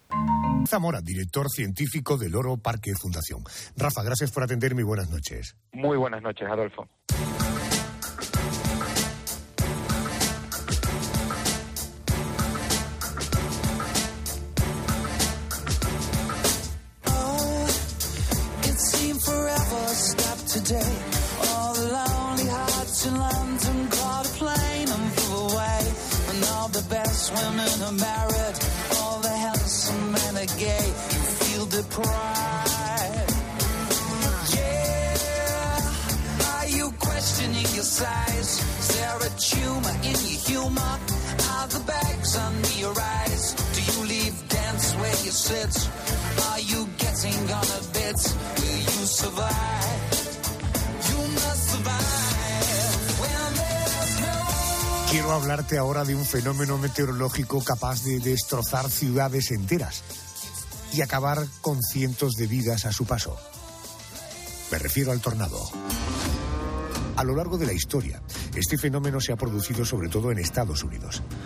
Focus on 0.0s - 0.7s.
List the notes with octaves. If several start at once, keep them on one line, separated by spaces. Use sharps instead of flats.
D#2 D#3 A3 C6
A#5
C3 D#3 A3 C4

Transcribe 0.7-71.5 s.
Zamora, director científico del Oro Parque Fundación. Rafa, gracias por atenderme y buenas noches. Muy buenas noches, Adolfo. Deprived. Yeah. Are you questioning your size? Is there a tumor in your humor? Are the bags under your eyes? Do you leave dance where you sit? Are you getting on a bit? Will you survive? You must survive Quiero hablarte ahora de un fenómeno meteorológico capaz de destrozar ciudades enteras y acabar con cientos de vidas a su paso. Me refiero al tornado. A lo largo de la historia, este fenómeno se ha producido sobre todo en Estados Unidos.